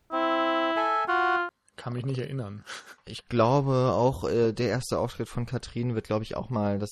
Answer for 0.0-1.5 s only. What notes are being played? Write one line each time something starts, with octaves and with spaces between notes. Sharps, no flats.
C4 E4
A4 E5 G#5
F4 F#4 F#5